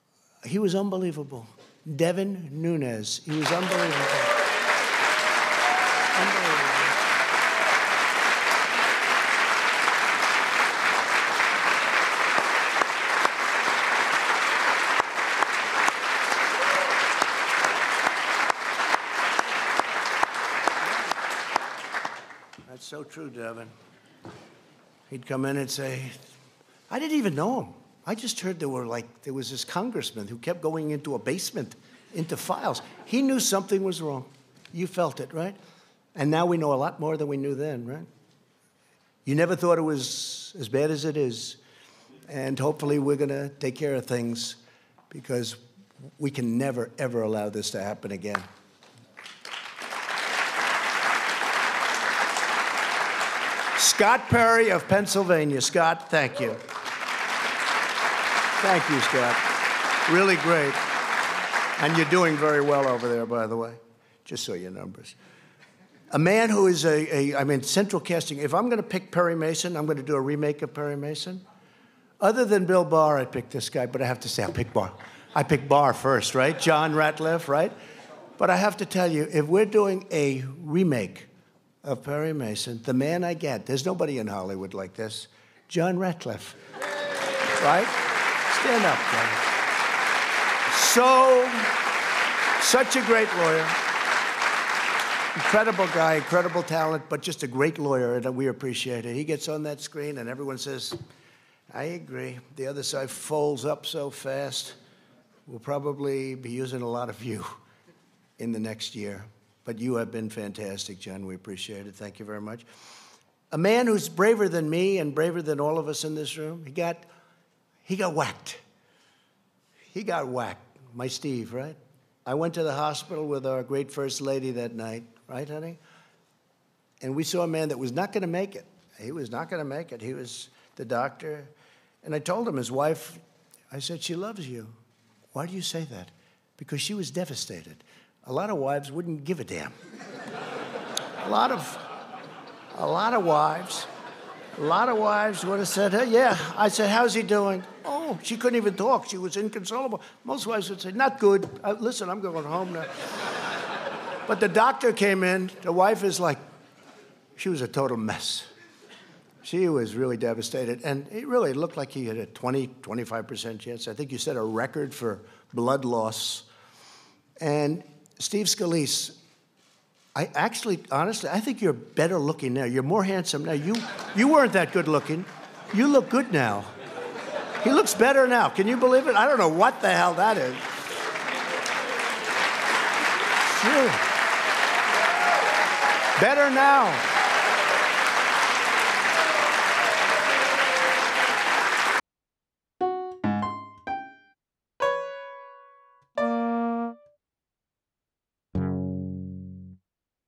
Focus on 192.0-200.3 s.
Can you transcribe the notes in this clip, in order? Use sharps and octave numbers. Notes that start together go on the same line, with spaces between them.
F#4
G#2
C6
G5
B4 C#5
A#3 D5
F#2 C#3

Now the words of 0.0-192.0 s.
he was unbelievable. Devin Nunes, he was unbelievable. unbelievable. so true, Devin. He'd come in and say, I didn't even know him. I just heard there were like, there was this congressman who kept going into a basement, into files. He knew something was wrong. You felt it, right? And now we know a lot more than we knew then, right? You never thought it was as bad as it is. And hopefully we're going to take care of things because we can never, ever allow this to happen again. Scott Perry of Pennsylvania. Scott, thank you. Thank you, Scott. Really great. And you're doing very well over there, by the way, just so your numbers. A man who is a, a I mean, central casting. If I'm going to pick Perry Mason, I'm going to do a remake of Perry Mason. Other than Bill Barr, I picked this guy, but I have to say, I picked Barr. I picked Barr first, right? John Ratcliffe, right? But I have to tell you, if we're doing a remake of Perry Mason, the man I get. There's nobody in Hollywood like this. John Ratcliffe. Right? Stand up, John. So, such a great lawyer. Incredible guy, incredible talent, but just a great lawyer, and we appreciate it. He gets on that screen, and everyone says, I agree. The other side folds up so fast. We'll probably be using a lot of you in the next year. But you have been fantastic, John. We appreciate it. Thank you very much. A man who's braver than me and braver than all of us in this room, he got, he got whacked. He got whacked. My Steve, right? I went to the hospital with our great First Lady that night, right, honey? And we saw a man that was not going to make it. He was not going to make it. He was the doctor. And I told him, his wife, I said, she loves you. Why do you say that? Because she was devastated a lot of wives wouldn't give a damn. a lot of, a lot of wives, a lot of wives would have said, hey, yeah. I said, how's he doing? Oh, she couldn't even talk. She was inconsolable. Most wives would say, not good. Uh, listen, I'm going home now. but the doctor came in. The wife is like, she was a total mess. She was really devastated. And it really looked like he had a 20, 25% chance. I think you said a record for blood loss. And Steve Scalise, I actually, honestly, I think you're better looking now. You're more handsome now. You, you weren't that good looking. You look good now. He looks better now. Can you believe it? I don't know what the hell that is. Sure. Better now.